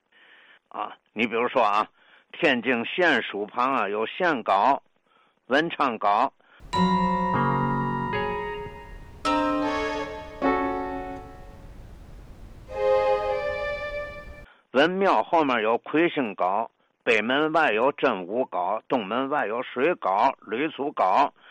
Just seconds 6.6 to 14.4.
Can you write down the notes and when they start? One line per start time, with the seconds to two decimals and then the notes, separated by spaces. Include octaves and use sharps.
6.73 F3 F#3 C5 A#5 B5
7.34 C#3 A#3
8.13 G#4 C#5 G#5
9.25 D3 C4 D#5 A#5 E6
9.62 D4 A4 C#5
10.42 C#4 F#4 A4
12.72 G#4 C5 D#5
13.33 D5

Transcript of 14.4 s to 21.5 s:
文庙后面有魁星高，北门外有真武高，东门外有水高、吕祖高，